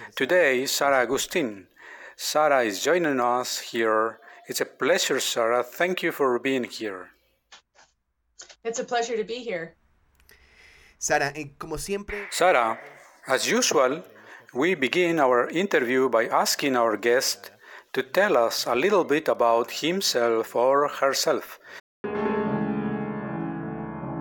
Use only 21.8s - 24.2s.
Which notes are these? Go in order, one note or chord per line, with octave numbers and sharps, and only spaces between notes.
D2 G#3
A3
G#3
C#3 E3
D2
C#3 E3
D2
C#3 E3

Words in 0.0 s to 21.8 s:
today Sarah Augustine. Sarah is joining us here. It's a pleasure, Sarah. Thank you for being here. It's a pleasure to be here. Sara, eh, como siempre, Sarah, as usual, we begin our interview by asking our guest to tell us a little bit about himself or herself.